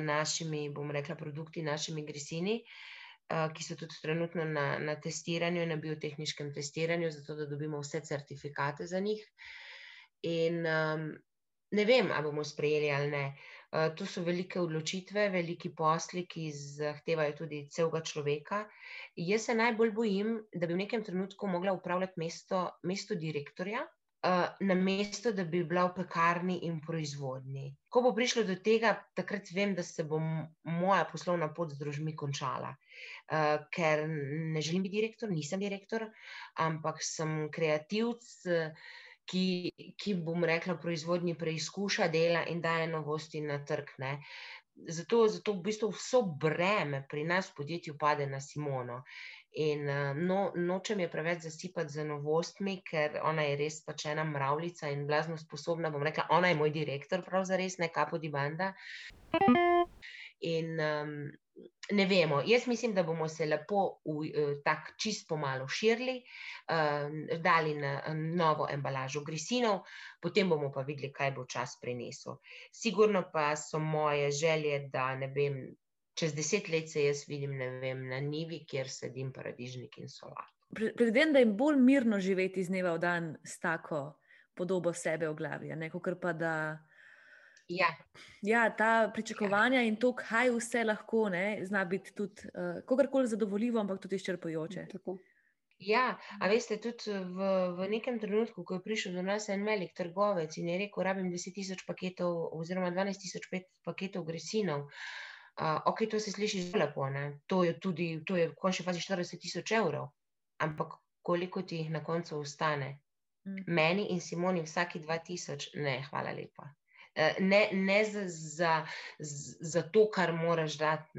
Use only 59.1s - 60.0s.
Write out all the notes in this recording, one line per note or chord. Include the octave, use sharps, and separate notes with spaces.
E4
G4
B3
F4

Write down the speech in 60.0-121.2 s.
In um, ne vemo, jaz mislim, da bomo se lepo, uh, tako čist pomalo širili, uh, dali na novo embalažo grisinov, potem bomo pa videli, kaj bo čas prinesel. Sigurno pa so moje želje, da ne vem čez deset let se jaz vidim vem, na nivi, kjer sedim paradižnik in solat. Predvidevam, da je bolj mirno živeti iz dneva v dan s tako podobo sebe v glavi, kot pa da. Ja. ja, ta pričakovanja ja. in to, kaj vse lahko ne, zna biti tudi uh, kogarkoli zadovoljivo, ampak tudi izčrpajoče. Ja, a veste, tudi v, v nekem trenutku, ko je prišel do nas en velik trgovec in je rekel: Rabim 10.000 paketov, oziroma 12.000 paketov gresinov. Uh, ok, to se sliši zelo lepo, ne? to je tudi, to je v končni fazi 40 tisoč evrov, ampak koliko ti jih na koncu ostane? Mm. Meni in Simoni vsaki 2000, ne, hvala lepa. Uh, ne ne za, za, za to, kar moraš dati.